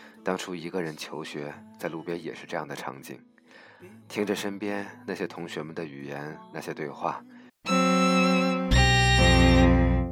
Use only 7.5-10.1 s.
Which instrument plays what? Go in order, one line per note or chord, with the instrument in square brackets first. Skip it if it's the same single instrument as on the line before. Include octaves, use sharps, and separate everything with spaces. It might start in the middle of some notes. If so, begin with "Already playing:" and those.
[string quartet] F#3 C4 [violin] E6
[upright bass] B1 [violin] G4 A#6
[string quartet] F2 C4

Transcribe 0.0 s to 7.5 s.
当初一个人求学，在路边也是这样的场景。听着身边那些同学们的语言，那些对话，